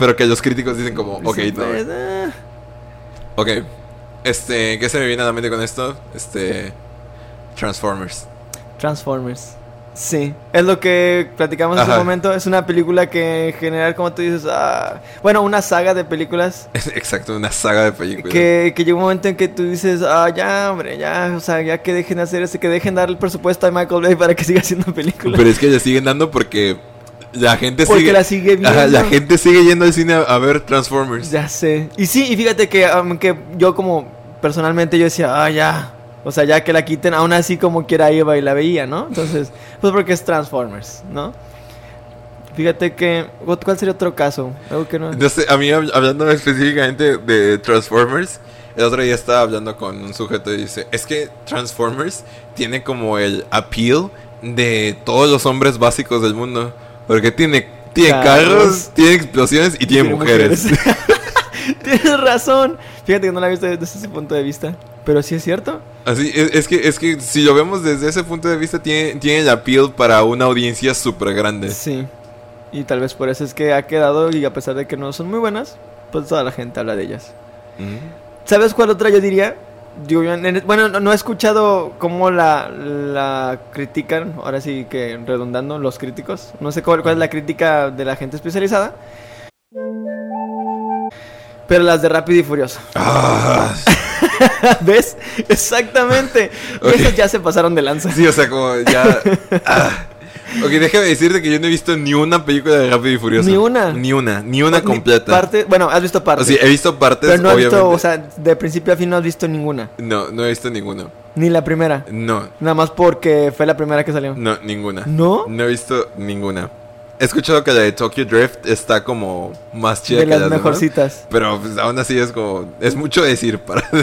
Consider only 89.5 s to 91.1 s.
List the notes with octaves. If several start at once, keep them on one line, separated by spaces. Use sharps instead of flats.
A3 C5
D5
G5
A5
G5
A5
G5